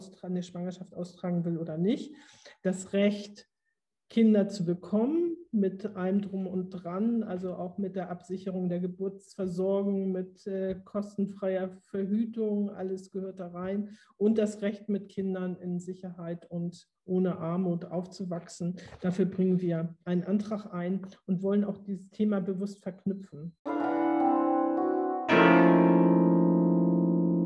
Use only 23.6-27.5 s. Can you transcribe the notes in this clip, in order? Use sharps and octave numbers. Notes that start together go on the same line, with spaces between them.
D4 E4 B4 F5
E3 F#5
C4
F#4
F3 A3 A#3 C#4 D#4 E4